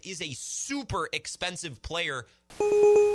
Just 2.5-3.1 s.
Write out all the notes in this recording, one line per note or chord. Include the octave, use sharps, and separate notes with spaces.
G#4
G#4
G#4
G#4